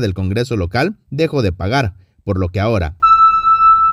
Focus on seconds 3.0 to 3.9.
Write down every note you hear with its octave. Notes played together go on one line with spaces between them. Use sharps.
E6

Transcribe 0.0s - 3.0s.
del Congreso local dejó de pagar, por lo que ahora,